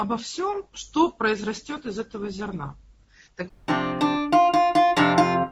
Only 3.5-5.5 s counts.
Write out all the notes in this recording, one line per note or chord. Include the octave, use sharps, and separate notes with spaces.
C3 F3 C4 D4
D4
F4
F4
F4
F2 C3 F3 D4
F4